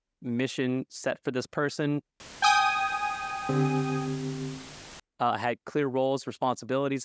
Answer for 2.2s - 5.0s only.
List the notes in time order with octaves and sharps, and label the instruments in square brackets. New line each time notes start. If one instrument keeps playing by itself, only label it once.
[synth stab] G5 G#5 D#6
[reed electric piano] D3 C4 G4